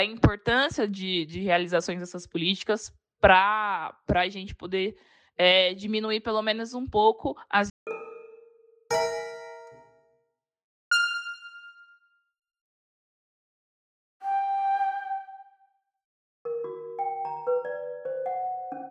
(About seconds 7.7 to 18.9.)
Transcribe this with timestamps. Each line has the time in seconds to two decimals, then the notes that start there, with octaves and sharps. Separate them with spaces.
7.87 A4 A#4
8.91 A#4 E5 G#5 B5
10.91 F6
14.22 G5
16.45 A#4
16.64 F#4
16.99 G5
17.25 A#5
17.47 B4
17.65 D5
18.05 C5
18.26 F#5
18.72 C#4